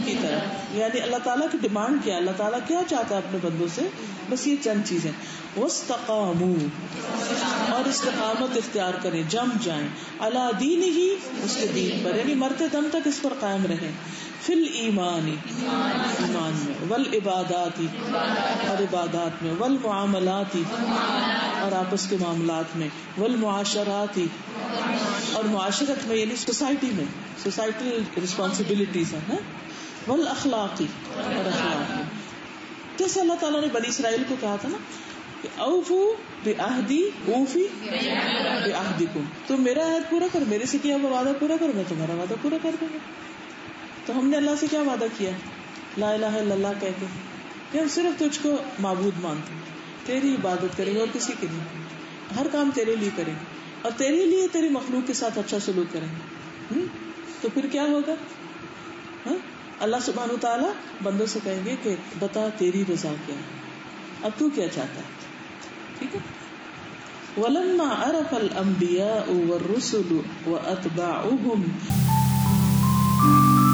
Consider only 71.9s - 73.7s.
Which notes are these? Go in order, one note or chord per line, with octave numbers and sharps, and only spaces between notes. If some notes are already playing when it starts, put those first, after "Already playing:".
Already playing: F2 C3 E3 G3 G5
A5
F2 C3 E3 G3 B5
C6
C3 G3 B3 D4 D6
E6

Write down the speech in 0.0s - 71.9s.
کی طرف۔ یعنی اللہ تعالیٰ کی ڈیمانڈ کیا، اللہ تعالیٰ کیا چاہتا ہے اپنے بندوں سے؟ بس یہ چند چیزیں۔ وسطام اور استقامت اختیار کریں، جم جائیں۔ اللہ دین ہی اس کے دین پر۔ یعنی مرتے دم تک اس پر قائم رہیں۔ فل ایمانی ایمان میں۔ ول عباداتی اور عبادات میں۔ ول معاملاتی اور آپس کے معاملات میں۔ ول معاشراتی اور معاشرت میں یعنی سوسائٹی میں سوسائٹل ریسپانسبلٹیز ہیں ول اخلاقی اور اخلاقی۔ جیسے اللہ تعالیٰ نے بنی اسرائیل کو کہا تھا نا کہ اوفو بے آہدی اوفی بے آہدی کو تم میرا عہد پورا کرو میرے سے کیا ہوا وعدہ پورا کرو میں تمہارا وعدہ پورا کر دوں گا۔ تو ہم نے اللہ سے کیا وعدہ کیا؟ لا الہ الا اللہ کہہ کے کہ ہم صرف تجھ کو معبود مانتے تیری عبادت کریں گے اور کسی کے لیے ہر کام تیرے لیے کریں۔ گے اور تیرے لیے تیری مخلوق کے ساتھ اچھا سلوک کریں گے۔ تو پھر کیا ہوگا؟ اللہ سبحانہ تعالیٰ بندوں سے کہیں گے کہ بتا تیری رضا کیا ہے۔ اب تو کیا چاہتا ہے؟ ٹھیک ہے؟ ولما عرف الانبیاء والرسل واتباعهم